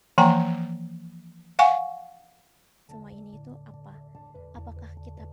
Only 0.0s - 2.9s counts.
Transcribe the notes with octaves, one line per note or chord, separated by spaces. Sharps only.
E3 F3 A#3 G5 G#5 A#5
F5 F#5 G#5 C#6